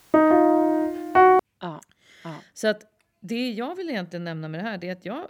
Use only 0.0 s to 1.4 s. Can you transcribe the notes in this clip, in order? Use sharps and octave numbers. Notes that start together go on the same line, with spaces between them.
D#4
F4
F#4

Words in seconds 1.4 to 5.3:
ja, ja. Så att det jag vill egentligen nämna med det här det är att jag